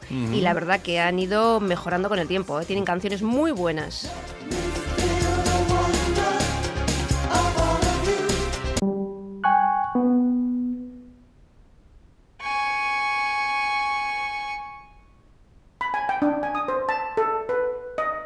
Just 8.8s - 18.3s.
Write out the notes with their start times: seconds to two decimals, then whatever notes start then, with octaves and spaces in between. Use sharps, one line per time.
8.82 G3
9.44 G5 G#5 C#6 F#6
9.95 B3
12.42 G#5 C#6
15.81 B5
15.94 G#5
16.09 G5
16.22 D4
16.43 G#5
16.55 D#6
16.68 C5
16.89 A5
17.17 A4
17.49 B4
17.98 D#5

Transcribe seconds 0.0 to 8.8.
Y la verdad que han ido mejorando con el tiempo. ¿eh? Tienen canciones muy buenas.